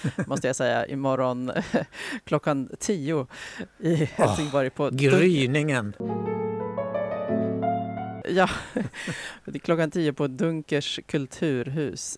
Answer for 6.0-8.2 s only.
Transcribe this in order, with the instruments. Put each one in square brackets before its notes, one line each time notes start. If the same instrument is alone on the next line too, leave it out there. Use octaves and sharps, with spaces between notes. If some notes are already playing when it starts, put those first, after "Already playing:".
Already playing: [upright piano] A2 F#3 A#3
G#4
A4
B4
C#5
D5
D#5
A2 F#3 A3 C4 E5
F5
F#5